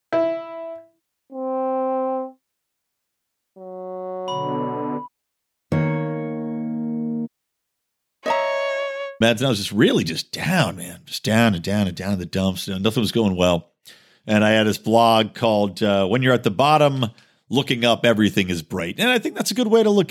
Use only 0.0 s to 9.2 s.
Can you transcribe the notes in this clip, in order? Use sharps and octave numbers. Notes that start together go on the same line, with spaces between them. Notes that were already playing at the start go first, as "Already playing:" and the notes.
E4
C4
F#3
B2 D3 B5
D#3 A#3 C#5
C#5 D#5 E5 A#5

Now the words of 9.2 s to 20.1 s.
meds and I was just really just down, man, just down and down and down in the dumps. You know, nothing was going well. And I had this blog called uh, "When You're at the Bottom, Looking Up, Everything Is Bright," and I think that's a good way to look